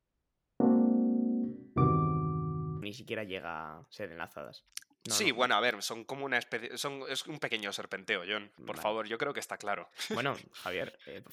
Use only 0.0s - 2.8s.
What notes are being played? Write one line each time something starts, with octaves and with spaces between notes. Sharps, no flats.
G#3 A#3 C4 D4 F#4
E2 G2 C3 D#3 F#4 D6